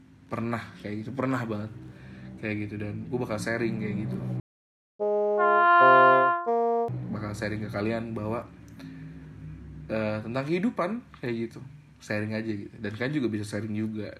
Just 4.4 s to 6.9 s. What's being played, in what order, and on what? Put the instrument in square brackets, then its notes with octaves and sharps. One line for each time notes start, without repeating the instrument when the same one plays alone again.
[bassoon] G#3
[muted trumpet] F4
[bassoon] C3
A#3